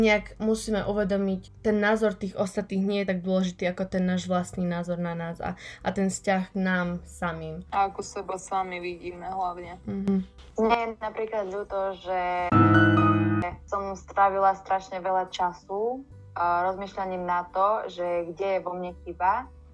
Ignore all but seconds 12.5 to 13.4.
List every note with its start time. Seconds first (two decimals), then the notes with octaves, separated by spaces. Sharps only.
12.52 G#2 E3 E6
12.74 F#6
12.97 D#6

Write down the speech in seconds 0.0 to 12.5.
nejak musíme uvedomiť, ten názor tých ostatných nie je tak dôležitý ako ten náš vlastný názor na nás a, a ten vzťah k nám samým. A ako seba sami vidíme hlavne. Mm-hmm. Mne je napríklad ľúto, že